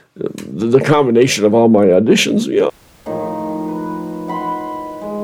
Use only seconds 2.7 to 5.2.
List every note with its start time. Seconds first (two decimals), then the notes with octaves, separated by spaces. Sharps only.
3.06 A2 D#3 F3
3.68 B4
4.28 F#5 B5 C6
5.01 G#3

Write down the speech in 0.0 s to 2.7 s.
The, the combination of all my auditions, you know,